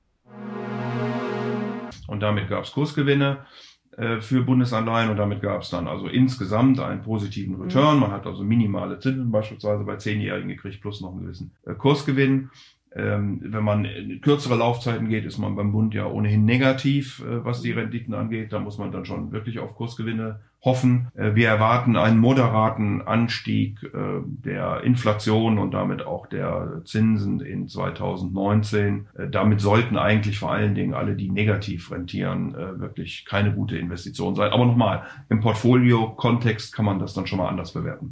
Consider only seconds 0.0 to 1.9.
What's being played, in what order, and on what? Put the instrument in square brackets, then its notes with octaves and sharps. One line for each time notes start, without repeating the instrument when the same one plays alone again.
[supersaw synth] B2 G#3 A#3